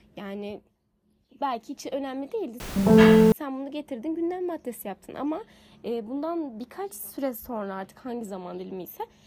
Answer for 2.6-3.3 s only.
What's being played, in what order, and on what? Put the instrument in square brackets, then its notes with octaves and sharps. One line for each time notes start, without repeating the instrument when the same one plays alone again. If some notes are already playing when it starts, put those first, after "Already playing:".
[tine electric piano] G3
[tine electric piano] F3 [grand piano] A3